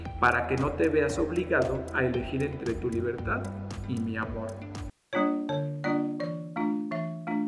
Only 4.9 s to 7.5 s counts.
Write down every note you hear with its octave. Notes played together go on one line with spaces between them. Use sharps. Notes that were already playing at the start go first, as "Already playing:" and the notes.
G3 A#3 D4 F4 C#5
D3 C#5
G3 A#3 D4 F4 D5
E3 D5
A3 D4 F4
E3 E5
A3 D4 F4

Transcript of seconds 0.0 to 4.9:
para que no te veas obligado a elegir entre tu libertad y mi amor.